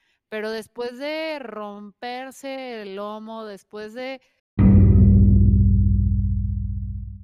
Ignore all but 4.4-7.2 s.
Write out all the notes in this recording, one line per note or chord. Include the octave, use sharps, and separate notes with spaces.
E1 A#1 G2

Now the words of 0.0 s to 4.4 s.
pero después de romperse el lomo, después de